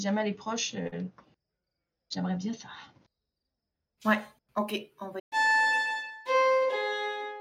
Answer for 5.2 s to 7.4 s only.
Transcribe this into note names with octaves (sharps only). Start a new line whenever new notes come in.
A5
C5
G#4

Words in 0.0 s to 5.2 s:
jamais elle est proche, euh, j'aimerais bien ça. Ok, on va